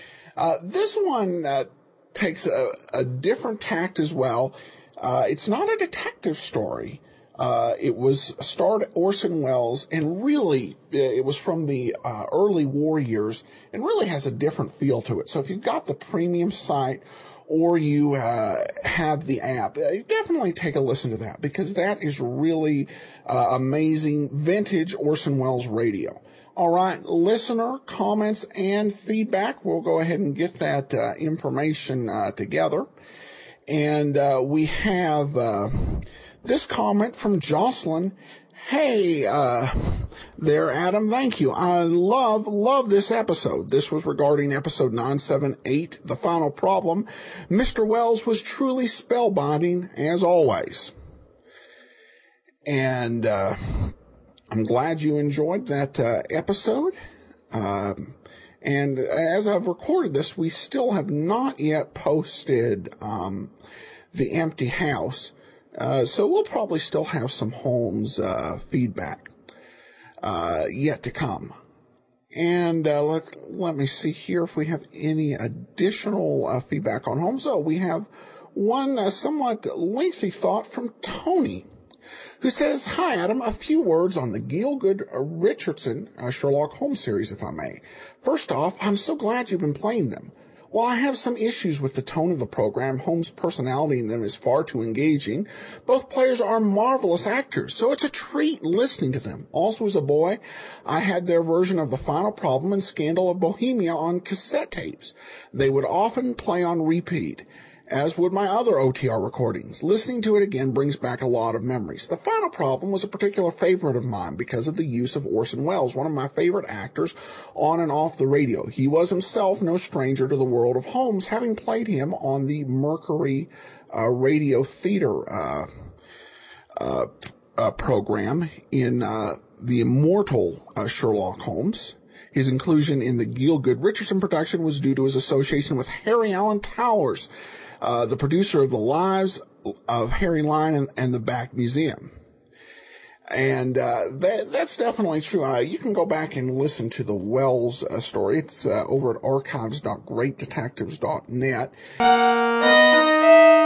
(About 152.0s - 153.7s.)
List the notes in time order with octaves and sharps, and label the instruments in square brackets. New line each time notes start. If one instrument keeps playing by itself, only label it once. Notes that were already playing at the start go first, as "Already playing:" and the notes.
Already playing: [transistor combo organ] A#3 [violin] F#5
[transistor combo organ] B3 [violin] D#5
[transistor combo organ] D#4
[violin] E5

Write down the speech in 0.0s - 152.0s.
Uh, this one uh, takes a, a, different tact as well. Uh, it's not a detective story. Uh, it was starred Orson Welles and really uh, it was from the uh, early war years and really has a different feel to it. So if you've got the premium site or you uh, have the app, uh, definitely take a listen to that because that is really uh, amazing vintage Orson Welles radio. All right, listener comments and feedback. We'll go ahead and get that information together. And we have this comment from Jocelyn. Hey, uh, there, Adam. Thank you. I love, love this episode. This was regarding episode 978, The Final Problem. Mr. Welles was truly spellbinding as always. And, uh, I'm glad you enjoyed that, uh, episode. Um, and as I've recorded this, we still have not yet posted, um, the empty house. Uh, so we'll probably still have some Holmes uh, feedback uh, yet to come. And uh, let let me see here if we have any additional uh, feedback on Holmes. Oh, we have one somewhat lengthy thought from Tony, who says, "Hi, Adam. A few words on the Gielgud Richardson Sherlock Holmes series, if I may. First off, I'm so glad you've been playing them." While I have some issues with the tone of the program, Holmes' personality in them is far too engaging. Both players are marvelous actors, so it's a treat listening to them. Also, as a boy, I had their version of The Final Problem and Scandal of Bohemia on cassette tapes. They would often play on repeat as would my other OTR recordings. Listening to it again brings back a lot of memories. The final problem was a particular favorite of mine because of the use of Orson Welles, one of my favorite actors on and off the radio. He was himself no stranger to the world of Holmes, having played him on the Mercury uh, radio theater uh, uh, uh program in uh, the immortal uh, Sherlock Holmes. His inclusion in the Gielgud Richardson production was due to his association with Harry Alan Towers, uh, the producer of the Lives of Harry Lime and, and the Black Museum. And uh, that, that's definitely true. Uh, you can go back and listen to the Welles uh, story. It's uh, over at archives.greatdetectives.net.